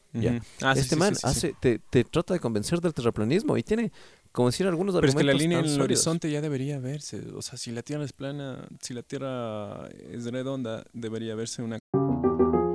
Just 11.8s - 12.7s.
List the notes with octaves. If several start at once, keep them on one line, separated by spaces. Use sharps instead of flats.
C#3 G4
E2
E2 G4
E2 G4
F3 G#4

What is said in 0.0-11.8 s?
Ya. Ujú. Ah, sí, este sí, man sí, sí, hace, Te, te trata de convencer del terraplanismo y tiene, como decir, algunos Pero es argumentos que la línea en el sólidos. horizonte ya debería verse. O sea, si la Tierra es plana, si la Tierra es redonda, debería verse una